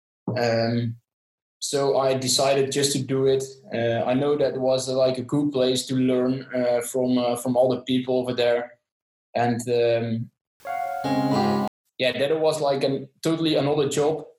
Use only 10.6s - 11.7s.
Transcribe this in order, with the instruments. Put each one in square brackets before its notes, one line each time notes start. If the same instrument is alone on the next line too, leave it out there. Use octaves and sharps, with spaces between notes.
[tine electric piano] C#5 F5 F#5
[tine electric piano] C#3 C4 C#4 [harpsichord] G#3
[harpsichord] G#2 F4 [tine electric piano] G4 B5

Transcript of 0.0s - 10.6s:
um, so I decided just to do it. Uh, I know that was uh, like a good place to learn uh, from uh, from other people over there, and um,